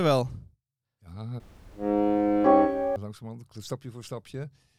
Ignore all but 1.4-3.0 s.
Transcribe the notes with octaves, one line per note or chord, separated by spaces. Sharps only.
G#2
C#4 G4 C#6